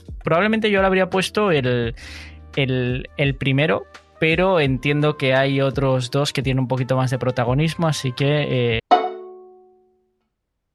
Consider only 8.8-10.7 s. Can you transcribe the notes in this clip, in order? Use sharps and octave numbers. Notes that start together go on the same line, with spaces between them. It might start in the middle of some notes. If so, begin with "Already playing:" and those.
A3 F#4 F#5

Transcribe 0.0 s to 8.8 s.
probablemente yo lo habría puesto el, el- primero, pero entiendo que hay otros dos que tienen un poquito más de protagonismo, así que